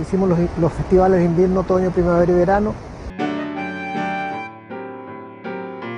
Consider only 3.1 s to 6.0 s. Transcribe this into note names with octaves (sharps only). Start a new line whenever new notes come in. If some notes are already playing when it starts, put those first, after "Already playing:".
Already playing: F#2
D3 F#3 A3 D4 F#5
D#5
F#2 G5
D3 F#3 A3 D4
A2
F#3 C4 G4 A#4
A2
F#3 C4 G4 A#4
A#2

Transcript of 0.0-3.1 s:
hicimos los, festivales de invierno, otoño, primavera y verano,